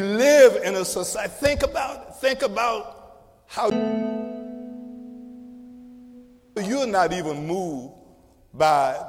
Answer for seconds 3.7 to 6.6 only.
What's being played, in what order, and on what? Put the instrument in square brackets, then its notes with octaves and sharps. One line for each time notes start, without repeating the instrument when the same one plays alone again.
[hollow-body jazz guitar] A3 [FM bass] B3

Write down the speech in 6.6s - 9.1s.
you're not even moved by